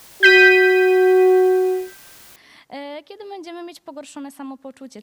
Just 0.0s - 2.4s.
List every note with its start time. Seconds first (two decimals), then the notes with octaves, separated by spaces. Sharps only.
0.23 F#4 G6 B6 D#7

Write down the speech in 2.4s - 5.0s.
e, kiedy będziemy mieć pogorszone samopoczucie.